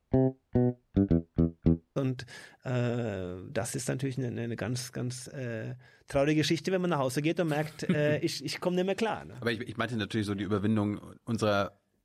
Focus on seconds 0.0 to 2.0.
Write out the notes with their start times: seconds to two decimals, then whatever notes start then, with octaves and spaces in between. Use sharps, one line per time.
0.14 C3
0.55 B2
0.97 G2
1.11 E2
1.38 E2
1.66 E2